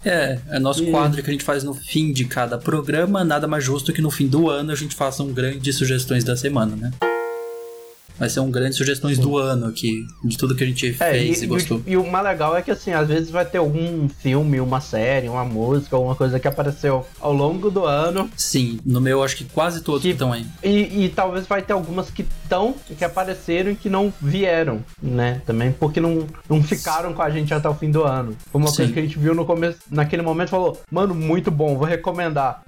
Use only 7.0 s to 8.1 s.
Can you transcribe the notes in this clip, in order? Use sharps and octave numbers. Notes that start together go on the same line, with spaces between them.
F4 A#4 G#5